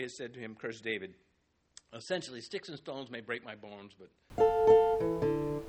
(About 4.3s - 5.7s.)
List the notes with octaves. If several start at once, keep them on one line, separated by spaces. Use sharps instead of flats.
A4 F5
A4 F5
E3
D3